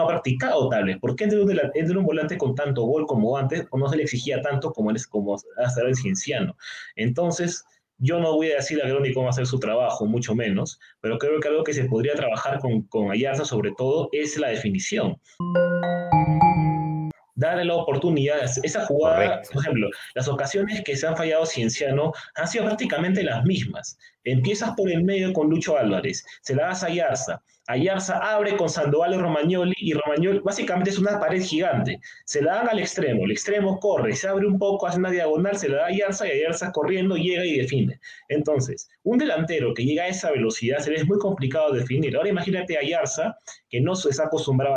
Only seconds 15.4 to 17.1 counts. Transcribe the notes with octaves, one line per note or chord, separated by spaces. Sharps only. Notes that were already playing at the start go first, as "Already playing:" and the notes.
Already playing: F3 C6
C5
F5
D#3 G#5
D#3
F3 G#5
D#3